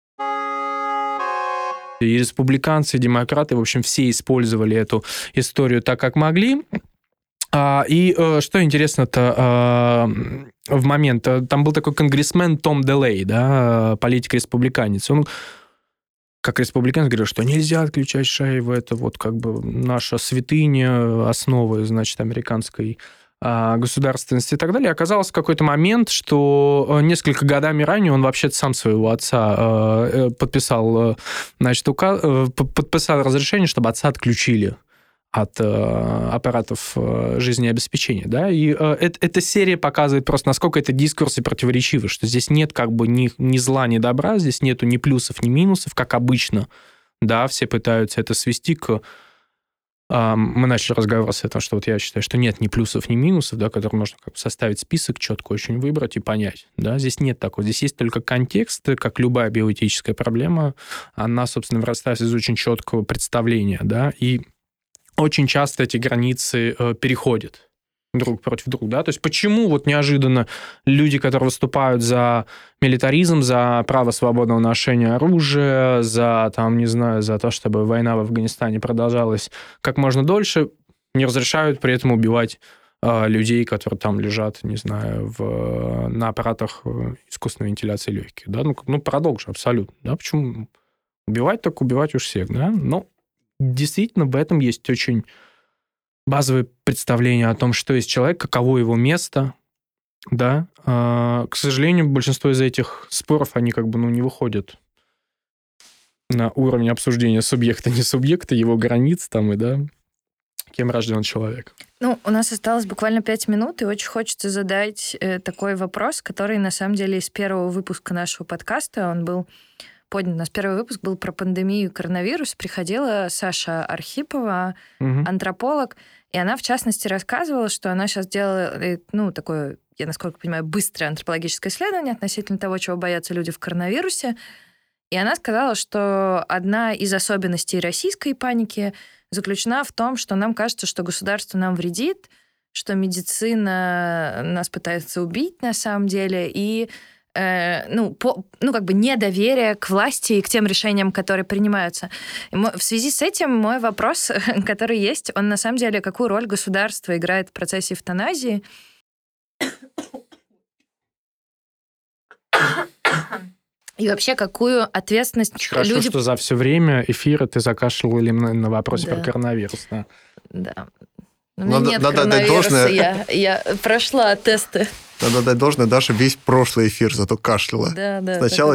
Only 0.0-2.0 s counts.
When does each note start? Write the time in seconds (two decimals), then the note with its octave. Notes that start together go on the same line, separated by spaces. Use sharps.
0.19 C#4 G#4
1.19 F#4 C5 C#5 G#5